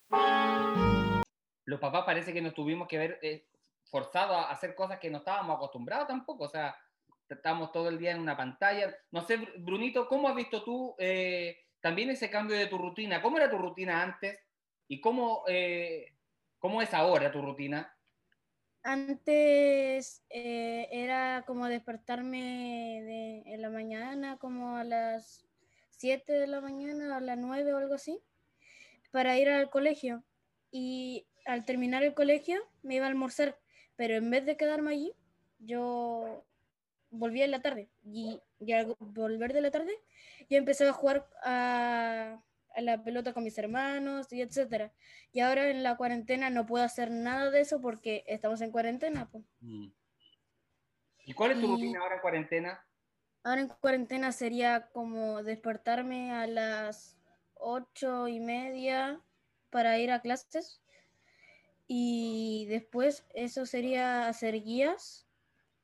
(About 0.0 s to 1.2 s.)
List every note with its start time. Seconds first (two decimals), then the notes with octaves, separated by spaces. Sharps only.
0.13 A3 C#4 G#4 G5 A5 C#6
0.75 G#1 F#3 A#4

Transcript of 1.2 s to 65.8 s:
Los papás parece que nos tuvimos que ver eh, forzados a hacer cosas que no estábamos acostumbrados tampoco, o sea, estamos todo el día en una pantalla. No sé, Brunito, ¿cómo has visto tú eh, también ese cambio de tu rutina? ¿Cómo era tu rutina antes y cómo, eh, cómo es ahora tu rutina? Antes eh, era como despertarme en la mañana, como a las 7 de la mañana, a las 9 o algo así, para ir al colegio. Y al terminar el colegio me iba a almorzar, pero en vez de quedarme allí, yo volvía en la tarde y, al volver de la tarde yo empecé a jugar a, la pelota con mis hermanos y etcétera. Y ahora en la cuarentena no puedo hacer nada de eso porque estamos en cuarentena. Mm. ¿Y cuál es tu rutina ahora en cuarentena? Ahora en cuarentena sería como despertarme a las ocho y media para ir a clases y después eso sería hacer guías